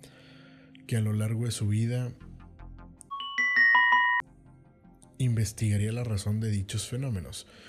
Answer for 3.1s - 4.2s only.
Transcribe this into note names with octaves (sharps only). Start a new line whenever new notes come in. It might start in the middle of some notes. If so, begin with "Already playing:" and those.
Already playing: C#6
F#7
B6
A#6
B5
B5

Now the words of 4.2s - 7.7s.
investigaría la razón de dichos fenómenos.